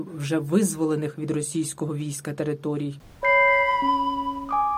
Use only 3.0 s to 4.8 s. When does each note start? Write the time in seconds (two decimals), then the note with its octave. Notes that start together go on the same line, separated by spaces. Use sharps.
3.23 C#5 B5 G6 C7
3.48 B6
3.82 C#4
4.49 G#5 D6 D#6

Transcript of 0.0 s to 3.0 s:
вже визволених від російського війська територій.